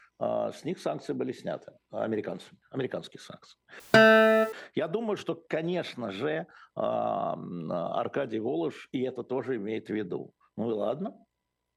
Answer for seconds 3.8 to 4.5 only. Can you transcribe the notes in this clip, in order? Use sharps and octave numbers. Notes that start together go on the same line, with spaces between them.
A3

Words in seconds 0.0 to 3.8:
э, с них санкции были сняты американцами, американские санкции.